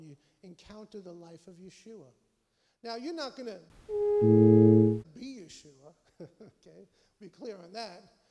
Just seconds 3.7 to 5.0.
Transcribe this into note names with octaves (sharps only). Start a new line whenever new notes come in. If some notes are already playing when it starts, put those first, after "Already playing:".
G#4
A2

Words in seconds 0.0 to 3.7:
you encounter the life of Yeshua. Now, you're not going to